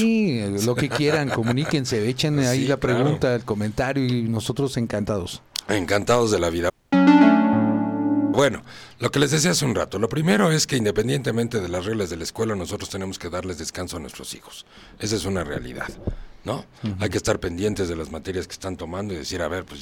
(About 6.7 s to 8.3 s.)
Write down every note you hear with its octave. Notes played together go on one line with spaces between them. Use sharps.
F#3 C#4
D4
A3 C#4
A2